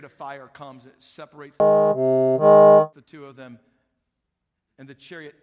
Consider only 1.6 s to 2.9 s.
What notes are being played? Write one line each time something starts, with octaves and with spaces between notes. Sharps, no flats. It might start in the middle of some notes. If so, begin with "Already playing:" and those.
Already playing: D#3 G#3
C3
D#3 G#3